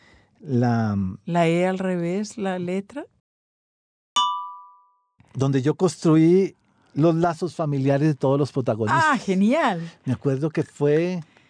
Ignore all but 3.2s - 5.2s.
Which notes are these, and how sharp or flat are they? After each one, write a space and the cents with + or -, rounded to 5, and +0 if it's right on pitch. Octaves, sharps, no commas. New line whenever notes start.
B5 +0 D6 +0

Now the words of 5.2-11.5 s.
donde yo construí los lazos familiares de todos los protagonistas. Ah, genial. Me acuerdo que fue,